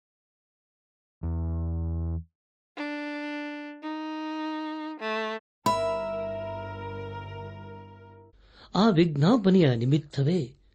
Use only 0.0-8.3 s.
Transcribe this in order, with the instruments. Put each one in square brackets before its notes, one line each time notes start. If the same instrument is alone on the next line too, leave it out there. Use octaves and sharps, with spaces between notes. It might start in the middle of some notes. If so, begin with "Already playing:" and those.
[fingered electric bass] E2
[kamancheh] D4
D#4
A3
[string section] G1 A#4 [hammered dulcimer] E4 [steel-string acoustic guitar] E5 [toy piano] B5